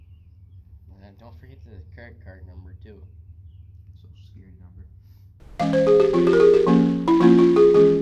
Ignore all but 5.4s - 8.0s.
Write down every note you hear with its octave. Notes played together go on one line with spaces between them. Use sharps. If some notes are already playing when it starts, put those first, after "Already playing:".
E3 G#3 C#4 F5
C5
G#4
G4
F3 C4 F4
G4
A#4
G#4
G4
F3 A#3 C#4
E4
F3 A#3 C#4 F4
F4
G#4
E3 G#3 C#4 G#4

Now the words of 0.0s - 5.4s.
And don't forget the credit card number too. Social security number.